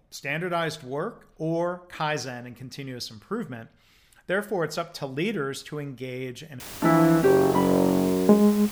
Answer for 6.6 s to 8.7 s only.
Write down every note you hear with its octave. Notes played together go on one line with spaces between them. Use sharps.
E3 F3 D4 E4
F#1 C#4 G4
F#2 B5
G#3